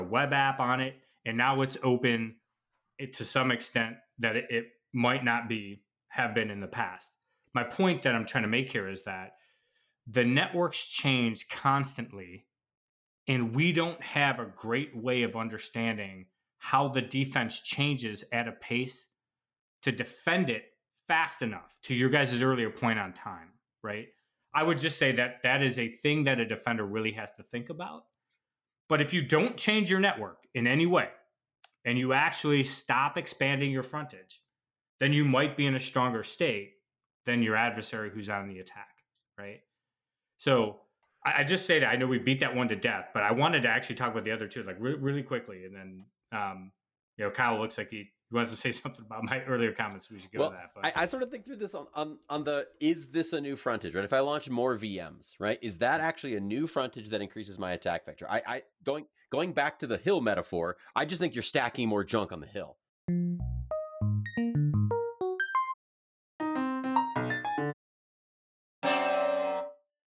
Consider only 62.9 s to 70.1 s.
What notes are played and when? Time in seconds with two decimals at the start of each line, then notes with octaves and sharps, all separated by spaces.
63.08 F3
63.40 B1
63.71 D#5
64.01 G#2
64.26 A#6
64.37 A#3
64.55 D3
64.74 G#2
64.91 A#4
65.21 F#4
65.40 G6
65.55 C6
66.40 D#4
66.55 C4
66.84 C4
66.96 A#5
67.16 B1
67.30 A6
67.45 G#5
67.58 D3
68.83 F#2 C4 D5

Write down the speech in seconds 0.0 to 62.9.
a web app on it, and now it's open to some extent that it, it might not be have been in the past. My point that I'm trying to make here is that the networks change constantly, and we don't have a great way of understanding how the defense changes at a pace to defend it fast enough to your guys' earlier point on time, right? I would just say that that is a thing that a defender really has to think about. But if you don't change your network in any way and you actually stop expanding your frontage, then you might be in a stronger state than your adversary who's on the attack, right? So I, I just say that I know we beat that one to death, but I wanted to actually talk about the other two like re- really quickly, and then um, you know Kyle looks like he he wants to say something about my earlier comments. We should go well, to that. But I, I, sort of think through this on, on on the is this a new frontage, right? If I launch more VMs, right, is that actually a new frontage that increases my attack vector? I, I going going back to the hill metaphor, I just think you're stacking more junk on the hill.